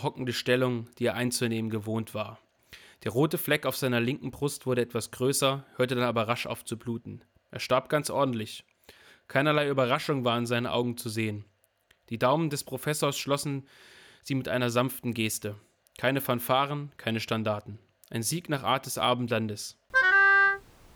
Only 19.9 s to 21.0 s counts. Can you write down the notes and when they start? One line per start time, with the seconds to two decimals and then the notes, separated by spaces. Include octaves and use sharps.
19.94 C5
20.03 F#4
20.11 G4